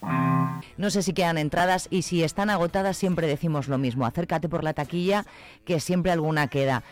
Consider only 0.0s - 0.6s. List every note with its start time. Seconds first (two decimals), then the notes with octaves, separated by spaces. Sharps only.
0.02 G2
0.06 E2
0.10 C3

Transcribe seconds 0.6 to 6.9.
No sé si quedan entradas y si están agotadas siempre decimos lo mismo. Acércate por la taquilla, que siempre alguna queda.